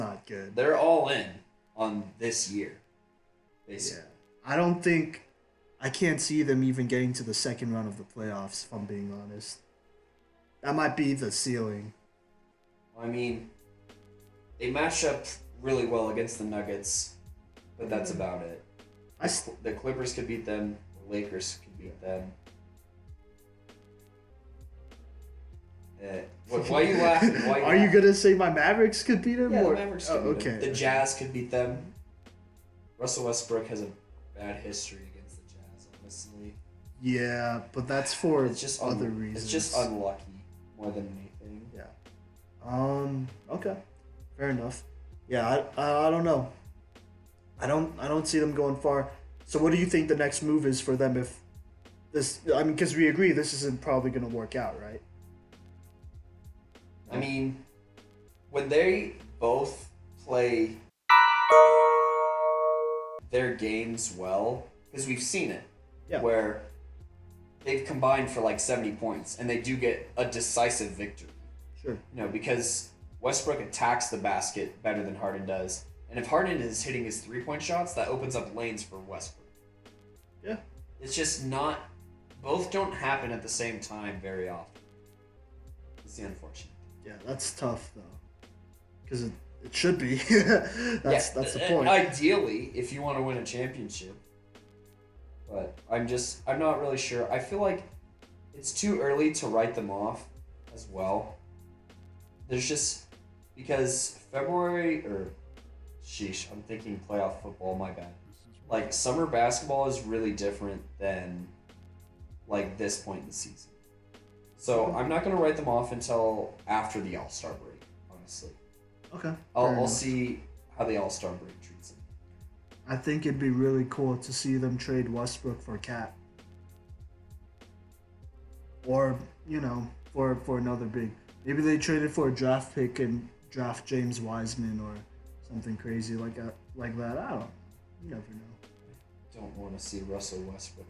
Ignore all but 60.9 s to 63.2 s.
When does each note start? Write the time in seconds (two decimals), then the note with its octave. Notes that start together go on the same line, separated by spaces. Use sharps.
61.09 A#5 B5 D6 E6 F#6 B6
61.49 A#4 D#5 C#6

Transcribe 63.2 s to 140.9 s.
their games well, because we've seen it, Yeah. where they've combined for like 70 points and they do get a decisive victory. Sure. You know, because Westbrook attacks the basket better than Harden does. And if Harden is hitting his three point shots, that opens up lanes for Westbrook. Yeah. It's just not, both don't happen at the same time very often. It's the unfortunate. Yeah. That's tough though, because it, it should be. that's Yeah, that's the uh, point. Ideally, if you want to win a championship. But I'm just, I'm not really sure. I feel like it's too early to write them off as well. There's just, because February, or sheesh, I'm thinking playoff football, my bad. Like, summer basketball is really different than, like, this point in the season. So I'm not going to write them off until after the All Star break, honestly. okay. I'll, I'll see how the All Star break treats him. I think it'd be really cool to see them trade Westbrook for KAT. Or, you know, for for another big. Maybe they traded for a draft pick and draft James Wiseman or something crazy like that like that. I don't. You never know. Don't want to see Russell Westbrook